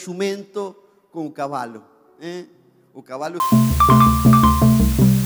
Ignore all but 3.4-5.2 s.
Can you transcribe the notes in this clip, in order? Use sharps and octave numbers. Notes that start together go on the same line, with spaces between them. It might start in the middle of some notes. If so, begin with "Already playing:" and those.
Already playing: C6
C3 A3
D2
D6
C3 A3 C6
D6
D2
C3 A3
D6
D2 C6
C3 A3
C2
C3 G3